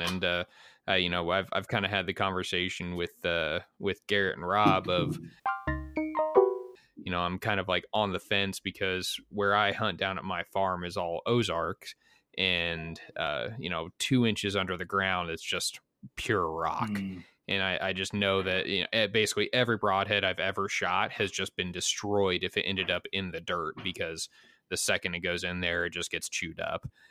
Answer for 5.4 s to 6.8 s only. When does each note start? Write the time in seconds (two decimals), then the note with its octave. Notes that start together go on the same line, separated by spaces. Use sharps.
5.46 G5 C6 D6 F6
5.67 C#2 D#4 C6 F6 A6 A#6
5.96 D#4 C#7 D7
6.15 D#5 A#5 C6
6.35 F#4 G4 A4 B4 B5 C#6